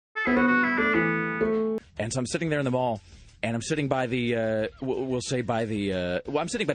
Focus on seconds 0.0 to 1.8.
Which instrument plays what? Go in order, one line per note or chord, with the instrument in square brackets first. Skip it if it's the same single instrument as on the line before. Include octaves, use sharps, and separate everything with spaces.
[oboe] A4
[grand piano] B3 [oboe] E4
[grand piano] B3 [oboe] F#4
[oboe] F#4
E4
[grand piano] A3 [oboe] D4
[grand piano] E3 [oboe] B3
[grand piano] A3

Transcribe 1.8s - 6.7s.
and so I'm sitting there in the mall, and I'm sitting by the uh, we'll say by the uh, well, I'm sitting by